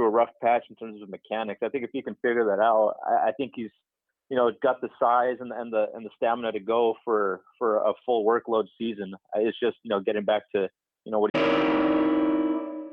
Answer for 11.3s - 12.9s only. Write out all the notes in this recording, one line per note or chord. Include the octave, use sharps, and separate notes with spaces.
C4 D#4 E4 A#4 C#5 D5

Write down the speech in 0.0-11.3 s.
a rough patch in terms of mechanics. I think if he can figure that out, I, I think he's you know got the size and, and the and the stamina to go for for a full workload season. It's just you know getting back to you know what